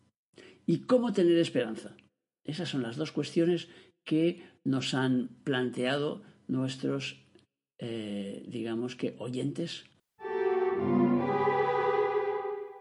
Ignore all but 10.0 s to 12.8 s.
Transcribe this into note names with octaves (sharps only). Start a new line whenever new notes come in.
A#3 F#4 G4 A4
G#2 C#3 G3 B3 F4
G4 G#4 B4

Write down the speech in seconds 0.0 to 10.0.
¿Y cómo tener esperanza? Esas son las dos cuestiones que nos han planteado nuestros, eh, digamos que, oyentes,